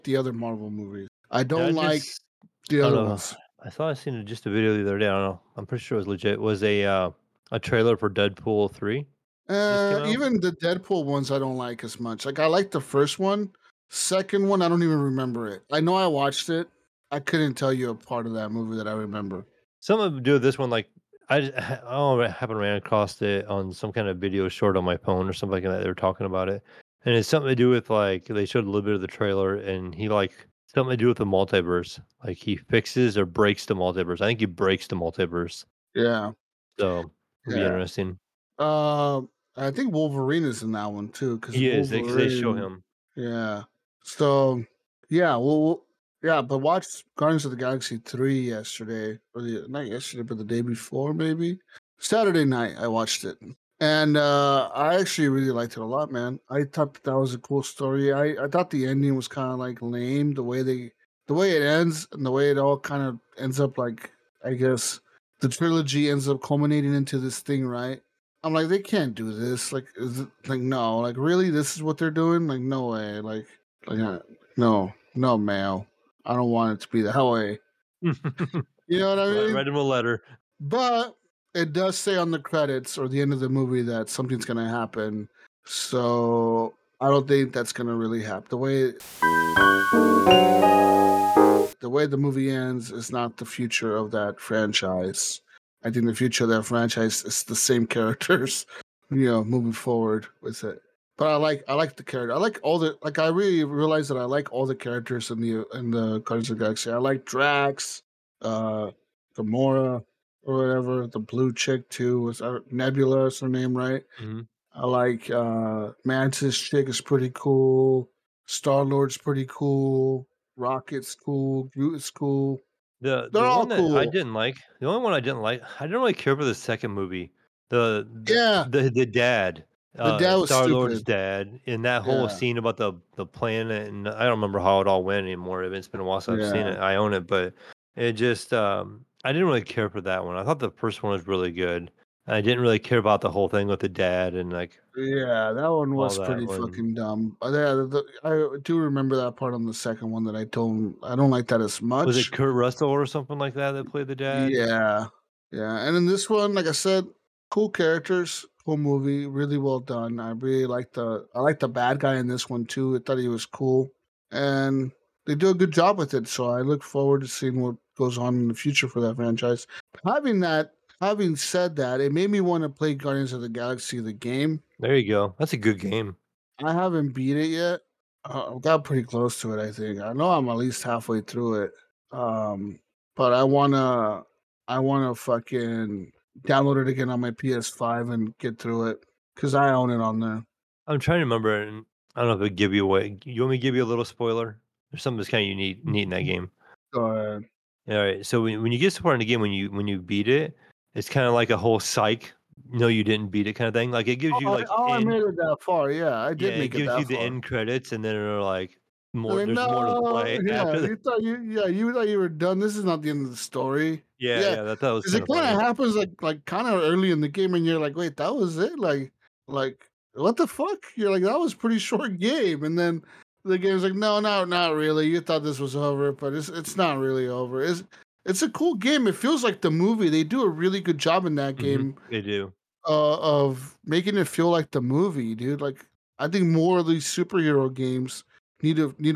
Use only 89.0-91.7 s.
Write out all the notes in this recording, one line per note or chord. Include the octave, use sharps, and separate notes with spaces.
E2 B5 G6
G2 C#6 F#6 G6
G2 A#3 D#4 A4
F#3 C5 F#5 F7
D#5 G#5
G#2 D#4 G4 G#4 A#4